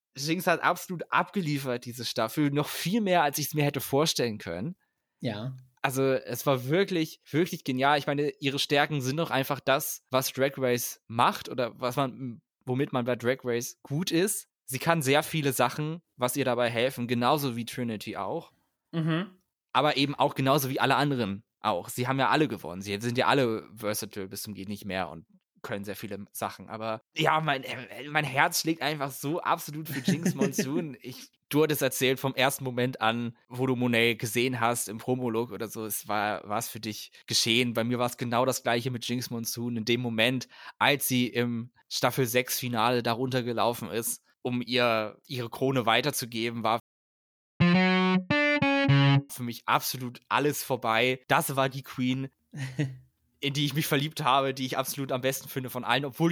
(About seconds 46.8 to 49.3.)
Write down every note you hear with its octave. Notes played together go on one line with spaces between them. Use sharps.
F3
F#3
D4
C#4
C#3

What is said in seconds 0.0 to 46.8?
Jinx hat absolut abgeliefert, diese Staffel. Noch viel mehr, als ich es mir hätte vorstellen können. Ja. Also, es war wirklich, wirklich genial. Ich meine, ihre Stärken sind doch einfach das, was Drag Race macht oder was man, womit man bei Drag Race gut ist. Sie kann sehr viele Sachen, was ihr dabei helfen, genauso wie Trinity auch. Mhm. Aber eben auch genauso wie alle anderen auch. Sie haben ja alle gewonnen. Sie sind ja alle versatile bis zum Geht nicht mehr und können sehr viele Sachen. Aber ja, mein, äh, mein Herz schlägt einfach so absolut für Jinx Monsoon. ich, du hattest erzählt vom ersten Moment an, wo du Monet gesehen hast im Promolog oder so. Es war was für dich geschehen. Bei mir war es genau das gleiche mit Jinx Monsoon. In dem Moment, als sie im Staffel 6 Finale darunter gelaufen ist, um ihr ihre Krone weiterzugeben, war